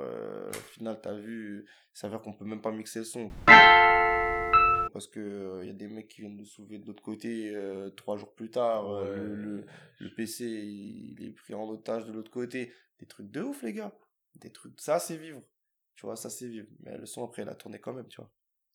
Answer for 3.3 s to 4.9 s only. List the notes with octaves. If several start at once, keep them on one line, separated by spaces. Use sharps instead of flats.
F4 A4 G5 E6 B6 C7
E6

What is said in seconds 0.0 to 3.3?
Euh, au final, t'as vu, ça veut dire qu'on peut même pas mixer le son